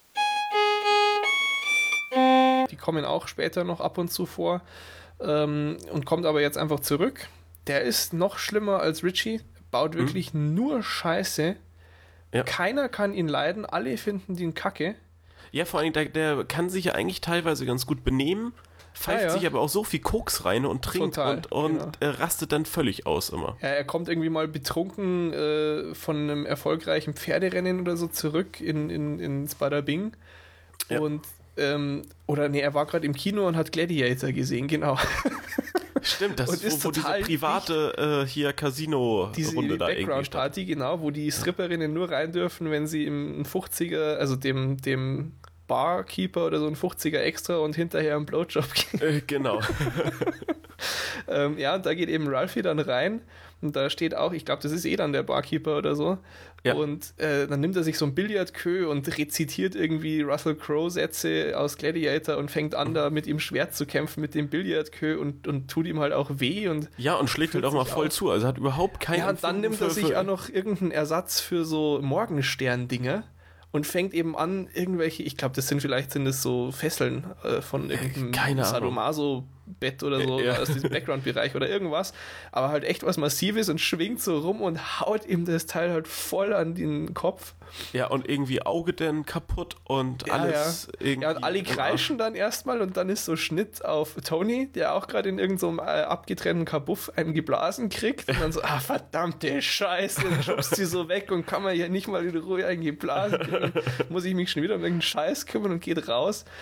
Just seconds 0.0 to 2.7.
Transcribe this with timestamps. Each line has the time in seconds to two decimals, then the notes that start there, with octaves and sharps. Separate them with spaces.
0.16 G#5
0.52 G#4
0.83 G#4
1.25 C#6
1.65 D6
2.13 C4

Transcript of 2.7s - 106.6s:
die, kommen auch später noch ab und zu vor. Ähm, und kommt aber jetzt einfach zurück. Der ist noch schlimmer als Richie, baut mhm. wirklich mhm. nur Scheiße. Ja. Keiner kann ihn leiden, alle finden den Kacke. Ja, vor allem, der, der kann sich ja eigentlich teilweise ganz gut benehmen, pfeift ja, ja. sich aber auch so viel Koks rein und trinkt Total, und, und genau. äh, rastet dann völlig aus immer. Ja, er kommt irgendwie mal betrunken äh, von einem erfolgreichen Pferderennen oder so zurück in, in, in Spada Bing. Ja. Und ähm, oder nee, er war gerade im Kino und hat Gladiator gesehen, genau. Stimmt, das und ist wo, wo diese private äh, hier Casino-Runde da Background Party, genau, wo die Stripperinnen nur rein dürfen, wenn sie im 50er, also dem, dem Barkeeper oder so ein 50er extra und hinterher einen Blowjob. Äh, genau. ähm, ja, da geht eben Ralphie dann rein und da steht auch, ich glaube, das ist eh dann der Barkeeper oder so. Ja. Und äh, dann nimmt er sich so ein Billardkö und rezitiert irgendwie Russell Crowe-Sätze aus Gladiator und fängt an, da mit ihm Schwert zu kämpfen mit dem Billardkö und, und tut ihm halt auch weh. Und ja, und schlägt halt auch mal voll auf. zu. Also hat überhaupt keinen. Ja, und dann nimmt er sich auch noch irgendeinen Ersatz für so Morgenstern-Dinger und fängt eben an, irgendwelche, ich glaube, das sind vielleicht sind es so Fesseln äh, von irgendeinem Sadomaso Bett oder so ja. aus diesem Background-Bereich oder irgendwas, aber halt echt was Massives und schwingt so rum und haut ihm das Teil halt voll an den Kopf. Ja, und irgendwie Auge dann kaputt und ja, alles ja. irgendwie. Ja, und alle kreischen dann erstmal und dann ist so Schnitt auf Tony, der auch gerade in irgendeinem so äh, abgetrennten Kabuff einen geblasen kriegt und dann so, ah, verdammte Scheiße, und schubst sie so weg und kann man ja nicht mal in Ruhe einen geblasen kriegen. muss ich mich schon wieder um irgendeinen Scheiß kümmern und geht raus